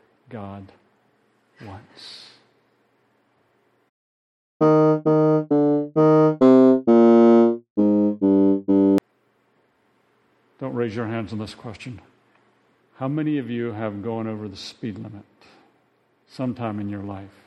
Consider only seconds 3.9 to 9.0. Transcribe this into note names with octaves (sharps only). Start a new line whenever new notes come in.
D#3
D#3
D3
D#3
C3
A#2
G#2
G2
G2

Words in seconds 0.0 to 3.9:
God wants.